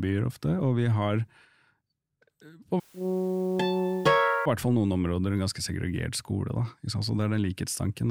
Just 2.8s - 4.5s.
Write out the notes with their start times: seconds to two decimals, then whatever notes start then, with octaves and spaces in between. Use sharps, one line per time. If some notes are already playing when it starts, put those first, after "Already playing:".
2.97 F#3
3.59 A5
4.05 A#4 C#5 E5